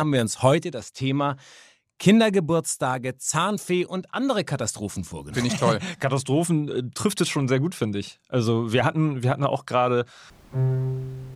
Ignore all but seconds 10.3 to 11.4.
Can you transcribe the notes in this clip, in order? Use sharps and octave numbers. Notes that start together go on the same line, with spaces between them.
C3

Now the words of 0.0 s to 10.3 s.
haben wir uns heute das Thema Kindergeburtstage, Zahnfee und andere Katastrophen vorgenommen. Finde ich toll. Katastrophen äh, trifft es schon sehr gut, finde ich. Also wir hatten, wir hatten auch gerade